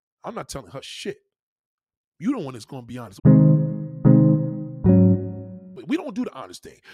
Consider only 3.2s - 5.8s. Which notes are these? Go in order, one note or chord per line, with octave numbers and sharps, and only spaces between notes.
C3 D#3 G#3 C4
C3 D#3 G#3 C4
G#2 F#3 C#4